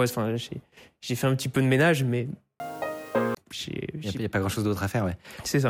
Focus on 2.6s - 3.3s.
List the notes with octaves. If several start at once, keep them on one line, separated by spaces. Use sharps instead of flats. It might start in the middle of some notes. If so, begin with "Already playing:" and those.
Already playing: D#3 C4 D#4 F5
D#5
A#2 A#3 G#4 C5